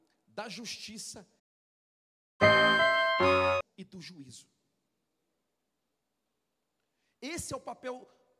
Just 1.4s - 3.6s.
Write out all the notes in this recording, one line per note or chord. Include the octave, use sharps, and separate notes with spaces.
A1 D#5 C6 G6 C7
E5 C6
F#2 C#5 D#6